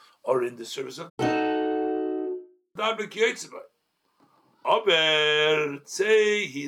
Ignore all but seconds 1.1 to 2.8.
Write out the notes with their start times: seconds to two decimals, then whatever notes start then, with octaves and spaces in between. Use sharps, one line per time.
1.19 D#4 F#4 A4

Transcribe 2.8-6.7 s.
Dabra Kiyotzibah. Aber tzei